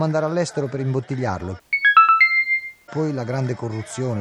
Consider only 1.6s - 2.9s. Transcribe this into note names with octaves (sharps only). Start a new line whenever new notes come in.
C#7
G#6
E6
E6
C7